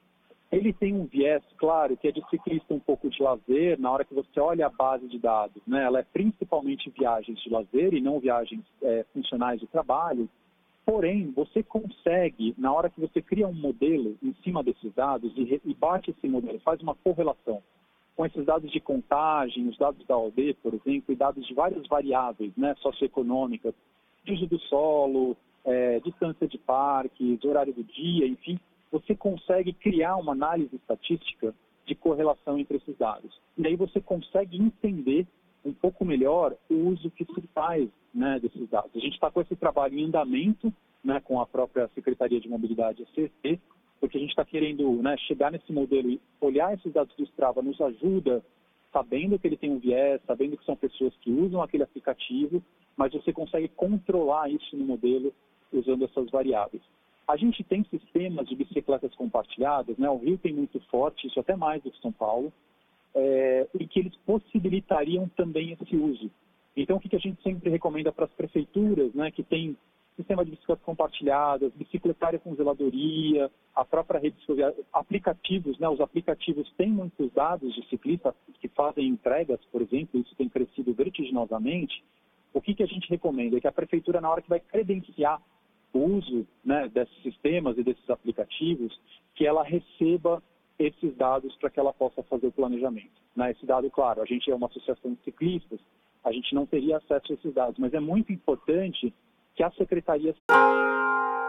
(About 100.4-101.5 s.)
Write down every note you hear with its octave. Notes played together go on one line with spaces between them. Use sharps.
C4 G#4 A#4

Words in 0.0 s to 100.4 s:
Ele tem um viés, claro, que é de ciclista um pouco de lazer, na hora que você olha a base de dados. Né? Ela é principalmente viagens de lazer e não viagens é, funcionais de trabalho. Porém, você consegue, na hora que você cria um modelo em cima desses dados e, e bate esse modelo, faz uma correlação com esses dados de contagem, os dados da OD, por exemplo, e dados de várias variáveis né, socioeconômicas, uso do solo, é, distância de parques, horário do dia, enfim, você consegue criar uma análise estatística de correlação entre esses dados. E aí você consegue entender um pouco melhor o uso que se faz né, desses dados. A gente está com esse trabalho em andamento né, com a própria Secretaria de Mobilidade, a CET, porque a gente está querendo né, chegar nesse modelo e olhar esses dados do Strava nos ajuda, sabendo que ele tem um viés, sabendo que são pessoas que usam aquele aplicativo, mas você consegue controlar isso no modelo usando essas variáveis. A gente tem sistemas de bicicletas compartilhadas, né? o Rio tem muito forte, isso até mais do que São Paulo, é, e que eles possibilitariam também esse uso. Então, o que, que a gente sempre recomenda para as prefeituras, né, que tem sistema de bicicletas compartilhadas, bicicletária com zeladoria, a própria rede social, aplicativos, né, os aplicativos têm muitos dados de ciclistas que fazem entregas, por exemplo, isso tem crescido vertiginosamente. O que, que a gente recomenda? É que a prefeitura, na hora que vai credenciar o uso né, desses sistemas e desses aplicativos, que ela receba esses dados para que ela possa fazer o planejamento. Né? Esse dado, claro, a gente é uma associação de ciclistas, a gente não teria acesso a esses dados, mas é muito importante que as secretarias